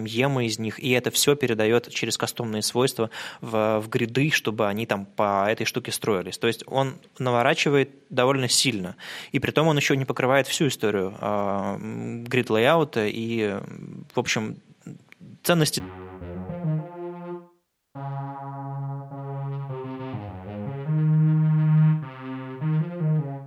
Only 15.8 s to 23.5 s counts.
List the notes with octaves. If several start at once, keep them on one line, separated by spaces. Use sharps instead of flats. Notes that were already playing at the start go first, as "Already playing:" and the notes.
Already playing: F#2
F2
F#2
F3
D#3
F3
C#3
C#3
C3
C3
C3
G#2
F#2
G#2
C#3
D#3
C3
D#3
F3
D#3
C#3